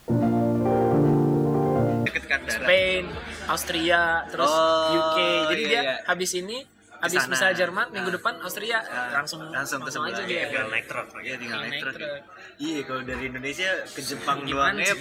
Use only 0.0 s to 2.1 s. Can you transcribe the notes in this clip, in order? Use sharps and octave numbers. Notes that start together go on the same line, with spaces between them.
A#2 F3 A#3 D4 A#4
F5
D5
D5
C5
G4
A#4
F4
D3 F3 A#3 D4 G4
A#4
F4
G4
C5
A#2 A#3 D4 F5